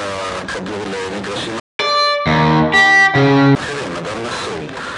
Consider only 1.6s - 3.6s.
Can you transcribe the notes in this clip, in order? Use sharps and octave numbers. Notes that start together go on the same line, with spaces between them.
D5
D#2
G4
C#3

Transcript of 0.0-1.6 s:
הכדור למגרשים